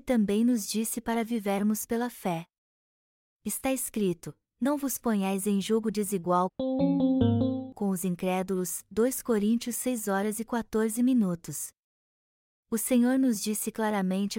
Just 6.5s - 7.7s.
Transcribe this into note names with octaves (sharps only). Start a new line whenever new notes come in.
C4
F3 C#4
C4
G#2 A#3
C4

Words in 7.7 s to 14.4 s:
com os incrédulos. 2 Coríntios 6 horas e 14 minutos. O Senhor nos disse claramente